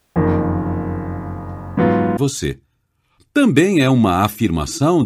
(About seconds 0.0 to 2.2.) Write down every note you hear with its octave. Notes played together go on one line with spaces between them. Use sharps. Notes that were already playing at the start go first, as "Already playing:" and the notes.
F#1 F2 D#3 A#3
G#2 F#3 B3 F4